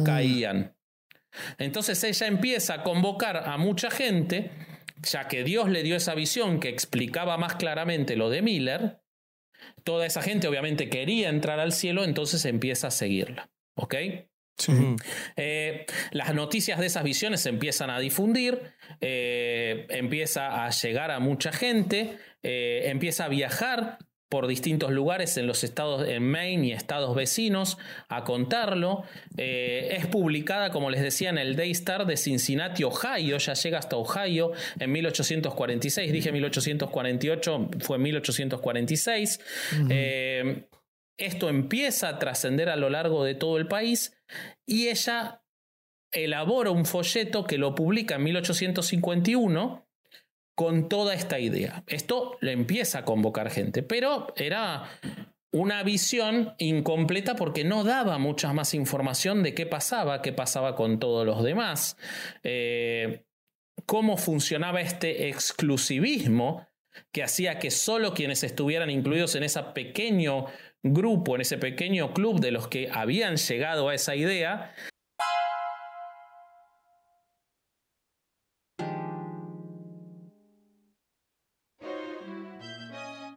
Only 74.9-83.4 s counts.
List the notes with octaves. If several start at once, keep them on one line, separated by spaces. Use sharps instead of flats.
F5 G#5 B5 C6 E6 F#6
D#3 F3 G#3 D4 G4
D#4 F4 F#4 C5 C#5
G3 E4 F#4
A#2 E5 G6
C#4 D#5 G#5 D#6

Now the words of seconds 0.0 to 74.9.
caían. Entonces ella empieza a convocar a mucha gente, ya que Dios le dio esa visión que explicaba más claramente lo de Miller. Toda esa gente obviamente quería entrar al cielo, entonces empieza a seguirla. ¿Ok? Eh, las noticias de esas visiones se empiezan a difundir, eh, empieza a llegar a mucha gente, eh, empieza a viajar por distintos lugares en los estados en Maine y estados vecinos a contarlo. es publicada, como les decía, en el Daystar de Cincinnati, Ohio, ya llega hasta Ohio en 1846, dije 1848, fue 1846. Esto empieza a trascender a lo largo de todo el país y ella elabora un folleto que lo publica en 1851 con toda esta idea. Esto le empieza a convocar gente, pero era una visión incompleta porque no daba mucha más información de qué pasaba, qué pasaba con todos los demás, eh, cómo funcionaba este exclusivismo que hacía que solo quienes estuvieran incluidos en ese pequeño grupo, en ese pequeño club de los que habían llegado a esa idea,